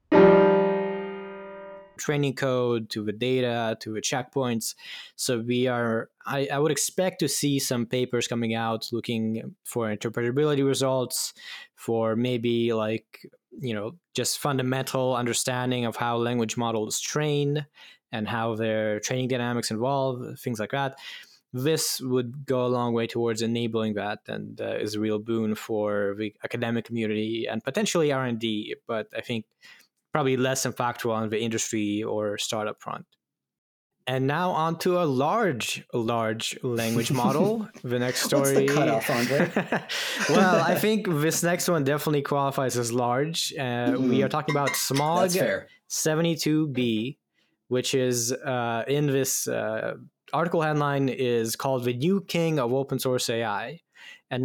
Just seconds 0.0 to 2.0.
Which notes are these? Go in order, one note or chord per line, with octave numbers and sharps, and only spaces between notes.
F3 G3 D#4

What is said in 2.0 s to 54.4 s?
training code, to the data, to the checkpoints. So we are, I, I would expect to see some papers coming out looking for interpretability results, for maybe like, you know, just fundamental understanding of how language models train and how their training dynamics involve, things like that this would go a long way towards enabling that and uh, is a real boon for the academic community and potentially r&d but i think probably less impactful on the industry or startup front and now on to a large, large language model. The next story. What's the cutoff, Andrey? well, I think this next one definitely qualifies as large. Uh, mm-hmm. We are talking about Smaug 72B, which is uh, in this uh, article headline is called The New King of Open Source AI. And